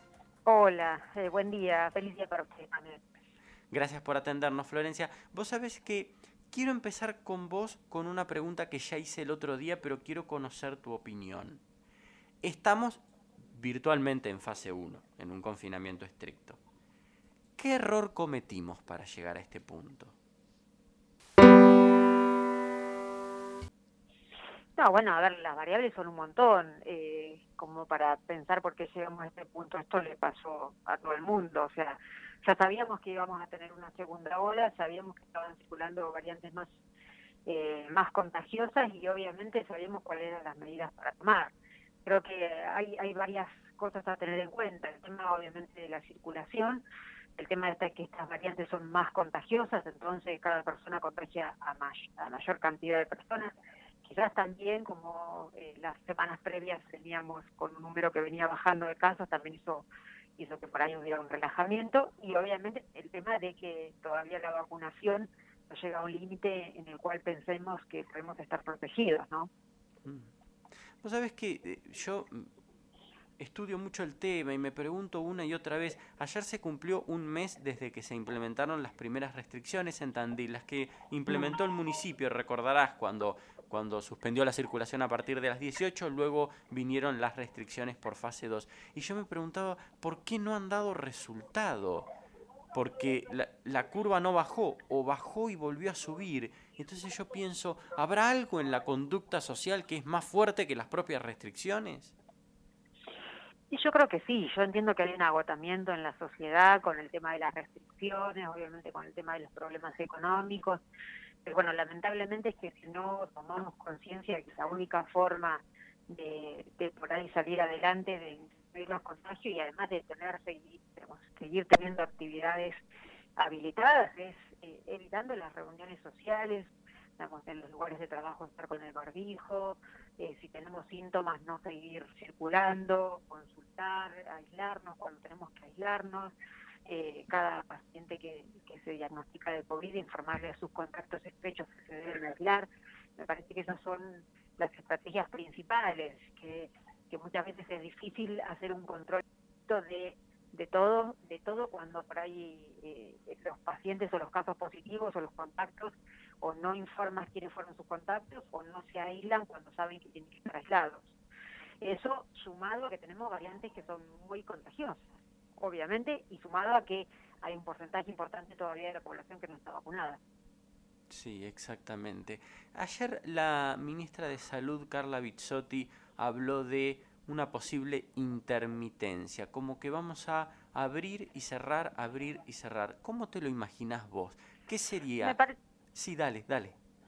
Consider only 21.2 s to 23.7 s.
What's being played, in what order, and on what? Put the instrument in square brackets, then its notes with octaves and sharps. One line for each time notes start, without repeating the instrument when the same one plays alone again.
[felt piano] G3 B3